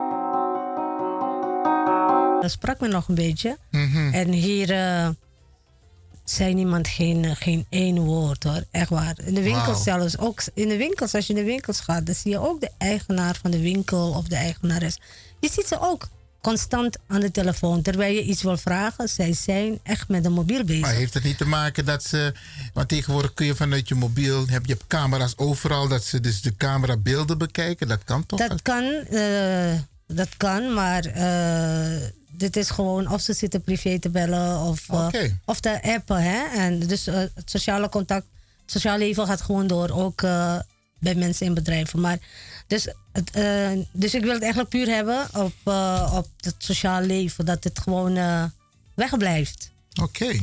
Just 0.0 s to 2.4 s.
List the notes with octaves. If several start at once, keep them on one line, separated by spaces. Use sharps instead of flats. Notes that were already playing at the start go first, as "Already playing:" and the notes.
Already playing: C4 D#4 F#4
F#3
C4
F#4
D#4
F#3
C4
F#4
D#4
F#3
C4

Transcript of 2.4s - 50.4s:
eh, sprak men nog een beetje. Mhm. En hier eh, zei niemand geen, eh, geen één woord hoor. Echt waar. In de winkels zelfs. Ook in de winkels, als je in de winkels gaat, dan zie je ook de eigenaar van de winkel of de eigenares. Je ziet ze ook constant aan de telefoon. Terwijl je iets wil vragen, zij zijn echt met de mobiel bezig. Maar heeft het niet te maken dat ze... Want tegenwoordig kun je vanuit je mobiel... Heb je hebt camera's overal, dat ze dus de camerabeelden bekijken. Dat kan toch? Dat kan, eh, dat kan, maar eh, dit is gewoon of ze zitten privé te bellen of, eh, of te appen. Hè? En dus het sociale contact, het sociale leven gaat gewoon door, ook bij mensen in bedrijven. Maar dus, het, eh, dus ik wil het eigenlijk puur hebben op, eh, op het sociale leven, dat het gewoon eh wegblijft. Oké.